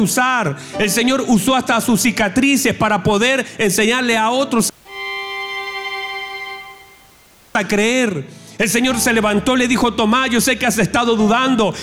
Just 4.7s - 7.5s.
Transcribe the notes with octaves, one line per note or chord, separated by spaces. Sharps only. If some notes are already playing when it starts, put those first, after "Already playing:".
G4 C6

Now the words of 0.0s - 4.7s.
usar. El Señor usó hasta sus cicatrices para poder enseñarle a otros